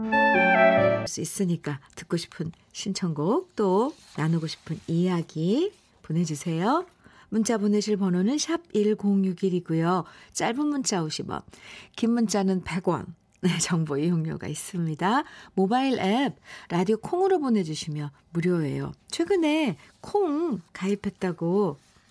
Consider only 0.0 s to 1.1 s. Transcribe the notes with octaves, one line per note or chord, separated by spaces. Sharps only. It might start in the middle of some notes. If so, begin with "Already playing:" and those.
Already playing: A3
C#4 A5
F#3 G5
C#4 E5
E5
A2 D5